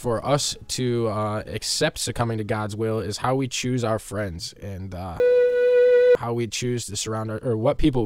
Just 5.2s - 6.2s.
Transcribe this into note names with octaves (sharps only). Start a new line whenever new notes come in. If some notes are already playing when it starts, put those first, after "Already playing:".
Already playing: B4
B4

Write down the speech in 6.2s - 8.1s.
how we choose to surround our, or what people